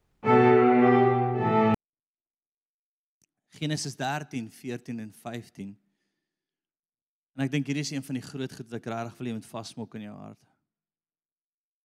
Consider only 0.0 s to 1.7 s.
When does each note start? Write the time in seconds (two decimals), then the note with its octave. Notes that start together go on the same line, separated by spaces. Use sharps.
0.25 B2 A4
0.81 G4
1.37 A2 E3 A4